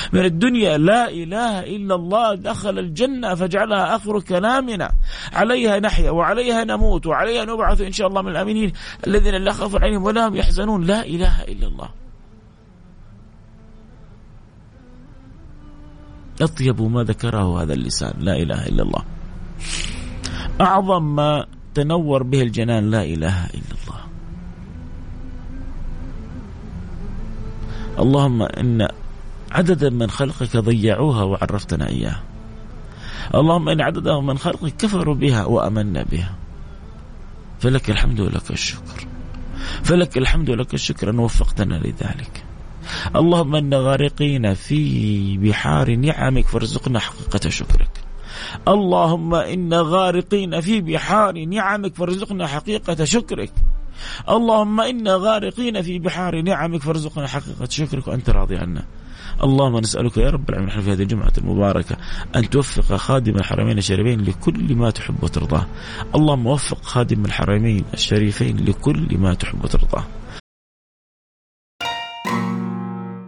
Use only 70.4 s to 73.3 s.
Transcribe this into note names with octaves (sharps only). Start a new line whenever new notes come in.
F5 A#5 D7 F7
A#2 F#3 A#5 B5 C#6